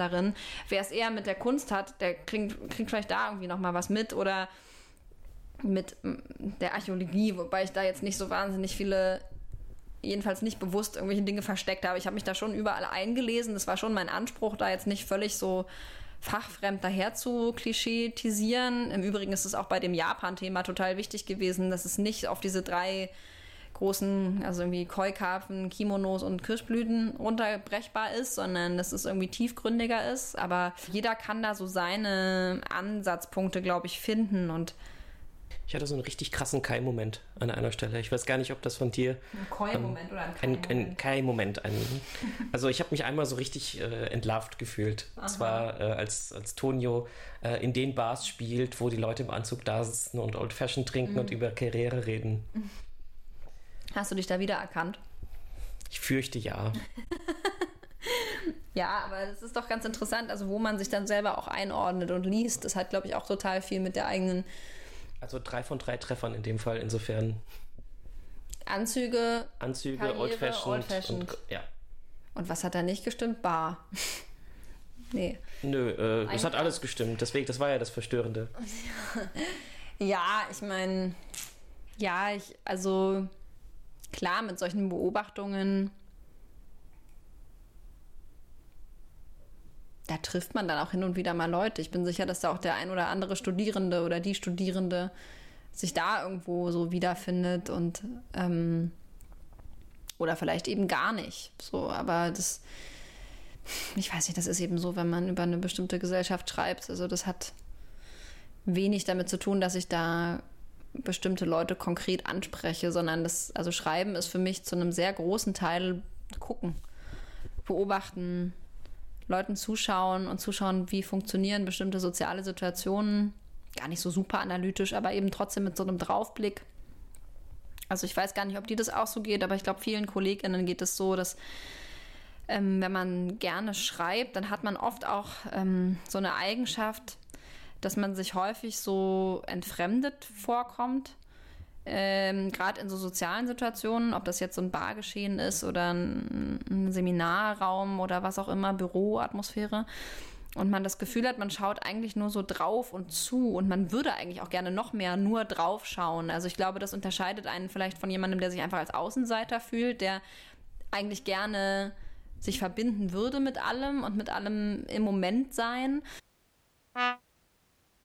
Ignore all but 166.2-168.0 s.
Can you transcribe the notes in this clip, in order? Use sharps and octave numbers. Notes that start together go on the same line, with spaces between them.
B3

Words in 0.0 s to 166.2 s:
darin. Wer es eher mit der Kunst hat, der kriegt, kriegt vielleicht da irgendwie nochmal was mit oder mit der Archäologie, wobei ich da jetzt nicht so wahnsinnig viele jedenfalls nicht bewusst irgendwelche Dinge versteckt habe. Ich habe mich da schon überall eingelesen. Das war schon mein Anspruch, da jetzt nicht völlig so fachfremd daher zu klischeetisieren. Im Übrigen ist es auch bei dem Japan-Thema total wichtig gewesen, dass es nicht auf diese drei großen, also irgendwie Keukarpfen, Kimonos und Kirschblüten runterbrechbar ist, sondern dass es irgendwie tiefgründiger ist. Aber jeder kann da so seine Ansatzpunkte, glaube ich, finden und ich hatte so einen richtig krassen Kai-Moment an einer Stelle. Ich weiß gar nicht, ob das von dir. Ein Koi-Moment ähm, oder ein Kai-Moment? Ein, ein Kai-Moment. also, ich habe mich einmal so richtig äh, entlarvt gefühlt. Aha. Und zwar, äh, als, als Tonio äh, in den Bars spielt, wo die Leute im Anzug da sitzen und Old Fashion trinken mhm. und über Karriere reden. Hast du dich da wiedererkannt? Ich fürchte ja. ja, aber das ist doch ganz interessant, also wo man sich dann selber auch einordnet und liest. Das hat, glaube ich, auch total viel mit der eigenen. Also drei von drei Treffern in dem Fall, insofern. Anzüge. Anzüge, Karriere, Old Fashioned. Old Fashioned. Und, ja. Und was hat da nicht gestimmt? Bar. nee. Nö, äh, es hat alles gestimmt. Deswegen, das war ja das Verstörende. ja, ich meine, ja, ich, also klar, mit solchen Beobachtungen, da trifft man dann auch hin und wieder mal Leute. Ich bin sicher, dass da auch der ein oder andere Studierende oder die Studierende sich da irgendwo so wiederfindet und ähm, oder vielleicht eben gar nicht. So, aber das, ich weiß nicht, das ist eben so, wenn man über eine bestimmte Gesellschaft schreibt. Also das hat wenig damit zu tun, dass ich da bestimmte Leute konkret anspreche, sondern das, also Schreiben ist für mich zu einem sehr großen Teil gucken, beobachten, Leuten zuschauen und zuschauen, wie funktionieren bestimmte soziale Situationen. Gar nicht so super analytisch, aber eben trotzdem mit so einem Draufblick. Also ich weiß gar nicht, ob dir das auch so geht, aber ich glaube, vielen KollegInnen geht es so, dass ähm, wenn man gerne schreibt, dann hat man oft auch ähm, so eine Eigenschaft, dass man sich häufig so entfremdet vorkommt. Ähm, Gerade in so sozialen Situationen, ob das jetzt so ein Bargeschehen ist oder ein, ein Seminarraum oder was auch immer, Büroatmosphäre. und man das Gefühl hat, man schaut eigentlich nur so drauf und zu und man würde eigentlich auch gerne noch mehr nur drauf schauen. Also ich glaube, das unterscheidet einen vielleicht von jemandem, der sich einfach als Außenseiter fühlt, der eigentlich gerne sich verbinden würde mit allem und mit allem im Moment sein.